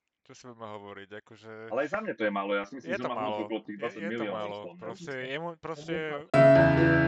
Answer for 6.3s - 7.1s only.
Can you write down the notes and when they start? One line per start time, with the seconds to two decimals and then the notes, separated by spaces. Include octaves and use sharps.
6.34 C#3 E5
6.55 E2
6.77 E3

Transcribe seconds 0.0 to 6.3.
Čo si budeme hovoriť, akože... Ale aj za mňa to je málo, ja si myslím, je že to má málo. tých 20 je, je. To málo. Proste, jemu, proste